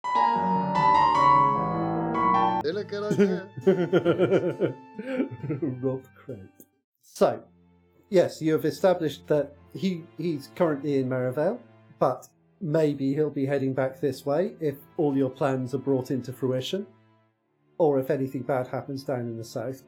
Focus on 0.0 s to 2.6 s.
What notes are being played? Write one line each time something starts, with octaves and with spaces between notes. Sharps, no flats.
B5
A#3 G#5 A#5
F#2
D3
D#2 A5 B5
D#2 A#5 C6
C#3 B5 C#6
G#3
A1
A2
A#3
B1 B5 C#6
A#2 G5 A5